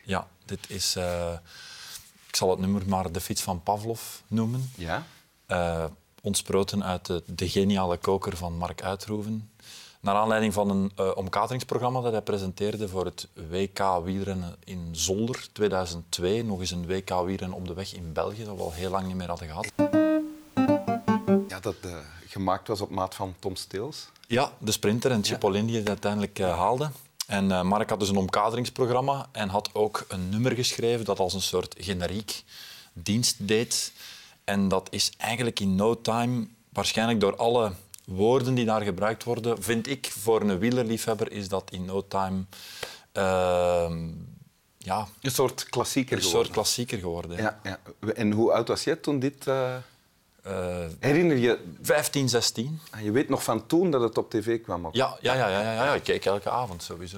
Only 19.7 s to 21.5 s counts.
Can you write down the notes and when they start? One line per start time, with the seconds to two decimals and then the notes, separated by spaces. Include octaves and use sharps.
19.79 D4
19.93 D#4
20.57 C4
20.68 D4
20.88 A#3
21.08 A3
21.28 G3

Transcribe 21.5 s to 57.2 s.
Ja, dat uh, gemaakt was op maat van Tom Steels. Ja, de sprinter en Cipollini die het uiteindelijk uh, haalde. En Mark had dus een omkateringsprogramma en had ook een nummer geschreven dat als een soort generiek dienst deed. En dat is eigenlijk in no time, waarschijnlijk door alle woorden die daar gebruikt worden, vind ik voor een wielerliefhebber is dat in no time uh, ja, een soort klassieker een geworden. soort klassieker geworden. Ja, ja. En hoe oud was jij toen dit... Uh... Uh, Herinner je... 15, 16. Je weet nog van toen dat het op tv kwam? Ook. Ja, ja, ja, ja, ja, ja, ik keek elke avond sowieso.